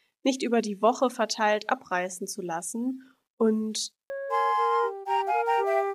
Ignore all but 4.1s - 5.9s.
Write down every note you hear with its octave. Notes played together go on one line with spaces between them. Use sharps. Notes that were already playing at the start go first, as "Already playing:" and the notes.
Already playing: C#5
A#4 G#5 C6
A#4
G4
G4 G5 A#5
F5 G#5
A#4
G5 A#5
G4
E5 G5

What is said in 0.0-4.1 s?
nicht über die Woche verteilt abreißen zu lassen und